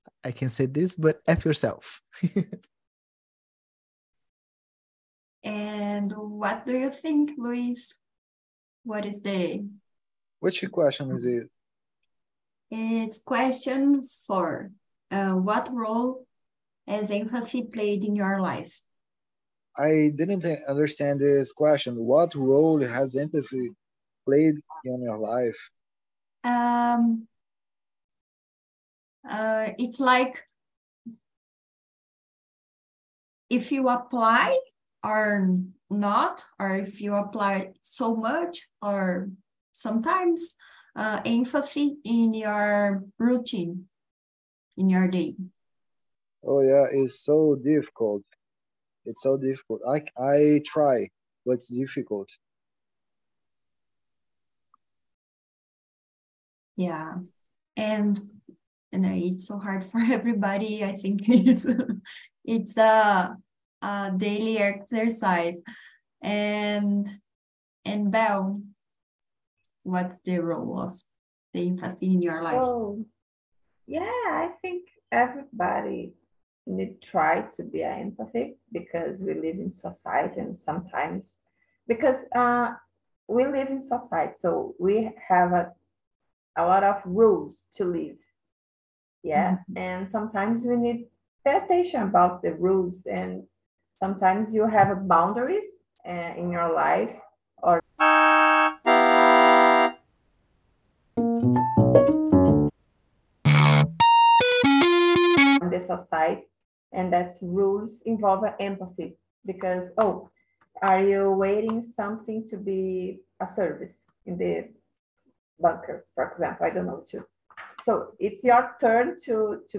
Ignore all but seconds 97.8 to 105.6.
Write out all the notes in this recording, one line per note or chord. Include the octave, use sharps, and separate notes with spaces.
D#4 G5 G#5 C#6 E6 F6
B3 E4 G4 F5 A#5
A#3
B2
A5
B1
C#5
D#4
F#2
D2
D2
A#5
B4
C#4
F4
F4
C#4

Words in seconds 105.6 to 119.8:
in the society and that's rules involve empathy because oh are you waiting something to be a service in the bunker for example i don't know too so it's your turn to to